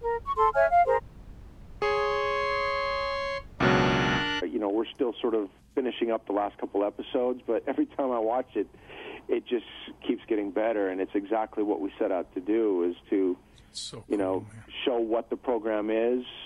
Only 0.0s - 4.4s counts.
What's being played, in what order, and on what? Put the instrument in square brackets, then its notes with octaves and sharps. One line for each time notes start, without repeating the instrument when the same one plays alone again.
[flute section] A#4
C#6
A4 C6
C#5 E5 G#5 F6
F5
G#4 A#4 C5
[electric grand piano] G#4 [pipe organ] C#5 C6
[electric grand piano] C#2 B2 F#3 [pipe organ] D4 A#4 F#6